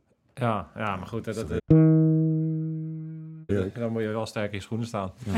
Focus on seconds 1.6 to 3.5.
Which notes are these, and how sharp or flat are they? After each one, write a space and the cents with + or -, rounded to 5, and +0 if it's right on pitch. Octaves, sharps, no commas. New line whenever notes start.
D#3 +35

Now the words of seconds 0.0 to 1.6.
Ja, ja, maar goed, dat,